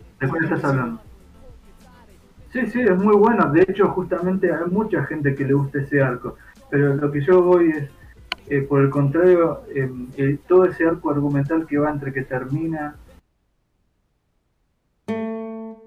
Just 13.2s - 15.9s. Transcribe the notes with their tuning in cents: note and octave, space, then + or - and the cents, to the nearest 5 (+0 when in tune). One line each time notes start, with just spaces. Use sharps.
A3 +25